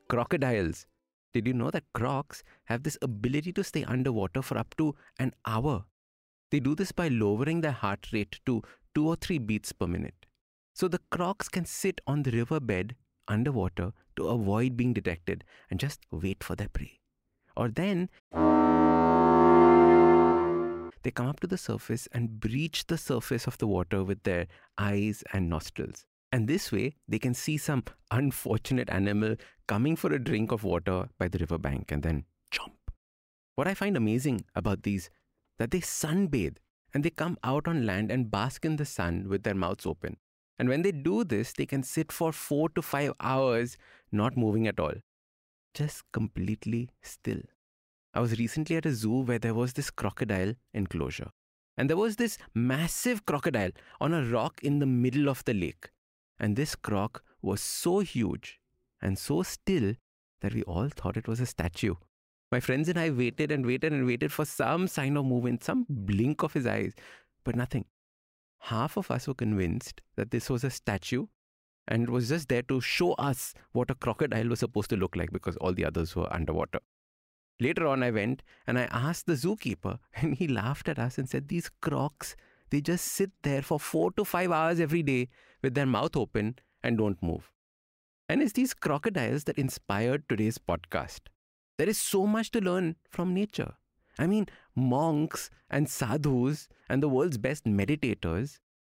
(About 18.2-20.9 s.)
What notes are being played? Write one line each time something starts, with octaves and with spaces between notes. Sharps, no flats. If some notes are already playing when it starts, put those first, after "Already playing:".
E2 D#4
F4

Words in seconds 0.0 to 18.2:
crocodiles. Did you know that crocs have this ability to stay underwater for up to an hour? They do this by lowering their heart rate to two or three beats per minute. So the crocs can sit on the riverbed underwater to avoid being detected and just wait for their prey. Or then